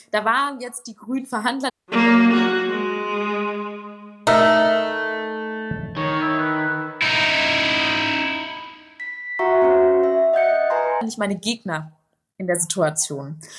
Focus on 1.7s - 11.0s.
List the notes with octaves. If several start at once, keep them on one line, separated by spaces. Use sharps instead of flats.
F#3 A#3
F#4
G#3
A3 D#4 A#4 E5
D#3 C#5
E4
B4
D#4 E4
B6
F#4 E5 F#5 A#5 C#6
C4 C#4 F#4
E5
D#5 F#5 G6 C#7
B4 G#5 A#5 C6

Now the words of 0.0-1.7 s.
Da waren jetzt die grünen Verhandler